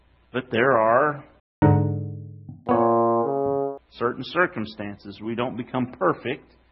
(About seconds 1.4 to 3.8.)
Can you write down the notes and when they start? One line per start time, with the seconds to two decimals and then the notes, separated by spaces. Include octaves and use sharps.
1.62 G#2 D3 A#5
2.69 A#2 B3 C#5
3.25 C#3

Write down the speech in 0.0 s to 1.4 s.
But there are